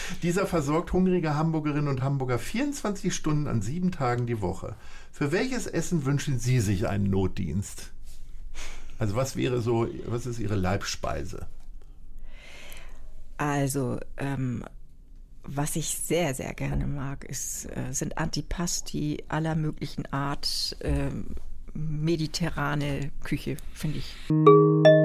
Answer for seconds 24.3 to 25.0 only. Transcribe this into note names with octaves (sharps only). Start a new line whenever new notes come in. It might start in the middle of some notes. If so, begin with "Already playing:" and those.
Already playing: D#3
G#4
D#5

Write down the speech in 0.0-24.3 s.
Dieser versorgt hungrige Hamburgerinnen und Hamburger 24 Stunden an sieben Tagen die Woche. Für welches Essen wünschen Sie sich einen Notdienst? Also was wäre so, was ist Ihre Leibspeise? Also, ähm, was ich sehr, sehr gerne mag, ist, äh, sind Antipasti aller möglichen Art. Ähm, mediterrane Küche finde ich